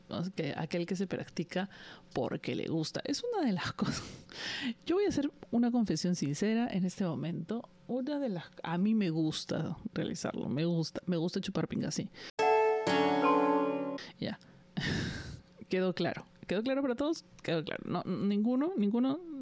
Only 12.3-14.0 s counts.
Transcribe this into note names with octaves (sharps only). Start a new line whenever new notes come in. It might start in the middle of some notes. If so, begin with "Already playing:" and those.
A4 D5 E5 F#5
D3 F#3 C#4 F4
B4 A5 C6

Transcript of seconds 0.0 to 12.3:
aquel que se practica porque le gusta. Es una de las cosas. Yo voy a hacer una confesión sincera en este momento. Una de las a mí me gusta realizarlo, me gusta, me gusta chupar pinga así.